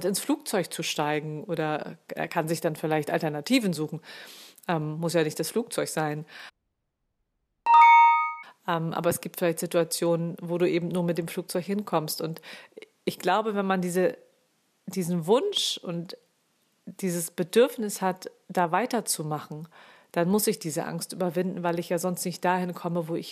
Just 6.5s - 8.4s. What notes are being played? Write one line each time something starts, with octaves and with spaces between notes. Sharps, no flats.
A#5
D#6
C#7